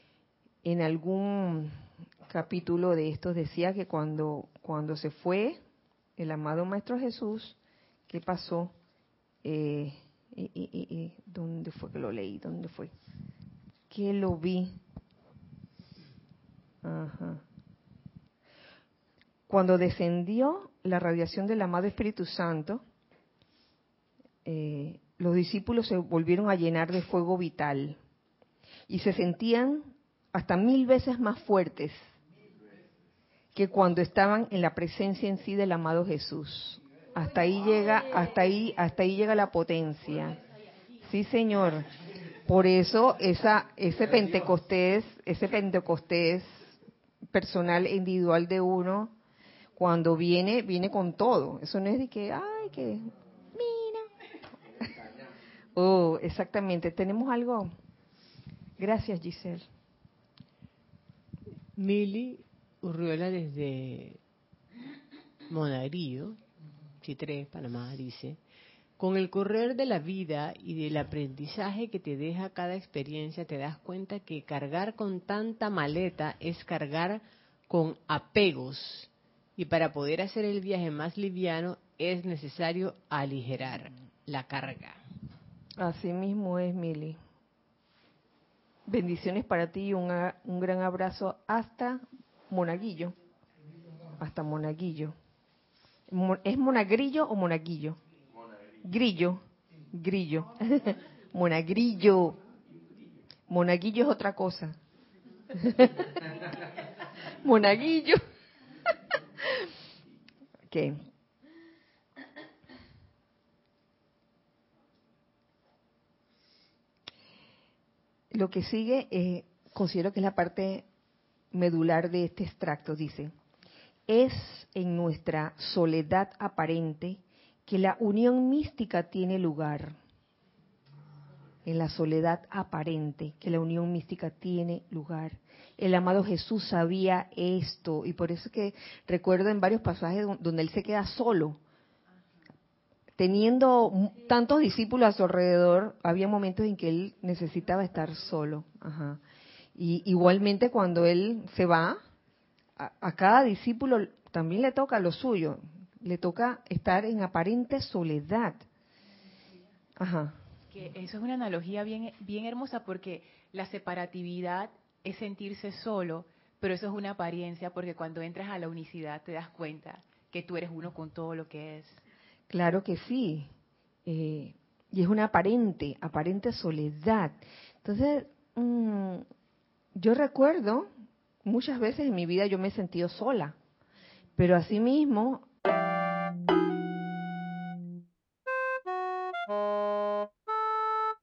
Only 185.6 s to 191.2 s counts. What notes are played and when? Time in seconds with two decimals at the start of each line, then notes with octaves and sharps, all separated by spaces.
185.65 F3 G3 E4 D5 F5 G5
186.49 D#4 E4 F#4 G#4 B5 G6
186.69 F#5
188.47 C5
188.86 F#4
189.33 F5
189.48 G#3
190.48 A4